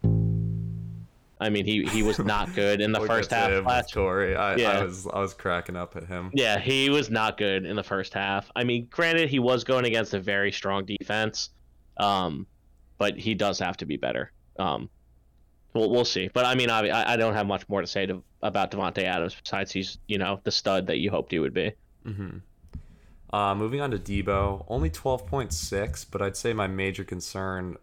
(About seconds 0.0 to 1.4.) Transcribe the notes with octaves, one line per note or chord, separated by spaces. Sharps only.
A1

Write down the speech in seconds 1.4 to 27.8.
I mean, he he was not good in the we'll first half. Last Corey, I, yeah. I was I was cracking up at him. Yeah, he was not good in the first half. I mean, granted, he was going against a very strong defense, um, but he does have to be better. Um, we'll, we'll see. But I mean, I, I don't have much more to say to, about Davante Adams besides he's you know the stud that you hoped he would be. Mm-hmm. Uh, moving on to Deebo, only twelve point six, but I'd say my major concern